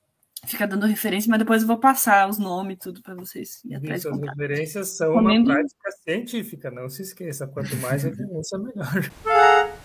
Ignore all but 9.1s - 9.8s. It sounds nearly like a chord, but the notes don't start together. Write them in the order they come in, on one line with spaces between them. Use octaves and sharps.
A4 F5 G#4 F#5 A#5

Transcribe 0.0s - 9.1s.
ficar dando referência, mas depois eu vou passar os nomes tudo para vocês. E atrás as referências são Comendo... uma prática científica, não se esqueça. Quanto mais referência, melhor.